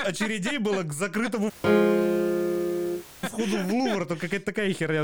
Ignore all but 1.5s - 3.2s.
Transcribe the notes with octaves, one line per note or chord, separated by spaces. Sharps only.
F3 G#3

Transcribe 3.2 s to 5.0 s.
входу в Лувр, там какая-то такая херня.